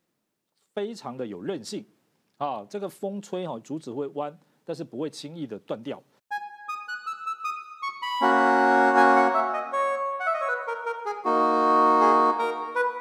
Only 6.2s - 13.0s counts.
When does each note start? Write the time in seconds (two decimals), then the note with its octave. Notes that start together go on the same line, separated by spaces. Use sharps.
6.31 G#5
6.69 D#6
6.88 F#6
7.07 E6
7.26 E6
7.44 D#6
7.82 C#6
8.02 B5
8.21 A#3 C#4 F#4
8.97 G#5
9.16 F#5
9.34 E5
9.54 D#5
9.73 C#5
10.20 F#5
10.26 E5
10.34 D#5
10.41 C#5
10.48 B4
10.68 A#4
10.86 A#4
11.06 G#4
11.24 A#3 D#4 F#4
12.01 G#4
12.39 A#4
12.76 B4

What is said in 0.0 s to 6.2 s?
非常的有韧性啊，这个风吹哈竹子会弯，但是不会轻易的断掉